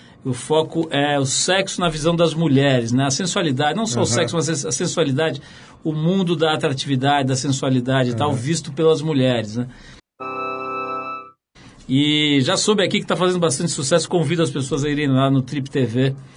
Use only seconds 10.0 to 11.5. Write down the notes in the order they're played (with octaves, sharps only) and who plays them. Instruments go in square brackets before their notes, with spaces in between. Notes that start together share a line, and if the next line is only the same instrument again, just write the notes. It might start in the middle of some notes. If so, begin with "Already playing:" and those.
[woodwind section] G2 C3 E3 C5 D6 E6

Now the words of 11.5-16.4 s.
E já soube aqui que está fazendo bastante sucesso. Convido as pessoas a irem lá no Trip TV.